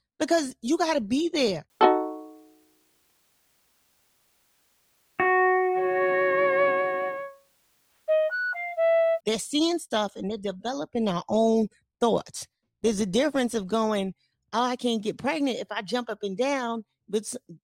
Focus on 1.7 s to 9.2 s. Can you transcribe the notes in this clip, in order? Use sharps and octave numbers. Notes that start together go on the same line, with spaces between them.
D#4 F#4 A4
F#4
C#5
D#5
F#6
F5
E5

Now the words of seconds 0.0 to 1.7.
Because you got to be there.